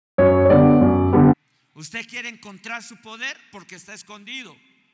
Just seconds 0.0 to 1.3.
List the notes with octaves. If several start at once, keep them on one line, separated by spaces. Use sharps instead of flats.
F#2 C#5
C#5
D3 G3 B3 D5
F#2
D3 G3 B3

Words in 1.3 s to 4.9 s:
Usted quiere encontrar su poder porque está escondido.